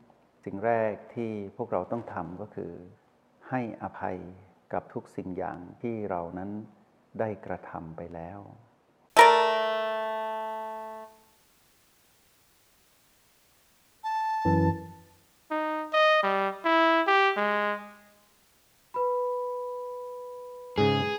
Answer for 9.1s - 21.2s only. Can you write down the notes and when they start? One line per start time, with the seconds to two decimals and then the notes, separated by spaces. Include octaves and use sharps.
9.17 A3 A#4 D5
14.04 A5
14.45 F#2 E3
15.51 D#4
15.93 D#5
16.23 G3
16.64 E4
17.07 G4
17.37 G#3
18.94 B4 B5
20.78 G#2 C#3 G#4